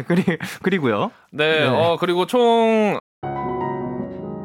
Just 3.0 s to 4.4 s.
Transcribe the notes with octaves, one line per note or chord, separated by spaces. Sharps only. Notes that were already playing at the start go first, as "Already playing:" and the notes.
C#2 F#5
B5
B2 F#3
B5
C#2 A#5
B2 F#3
F#2
D#3 G#3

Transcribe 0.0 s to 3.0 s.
그리, 그리고요. 네, 네. 어, 그리고 총,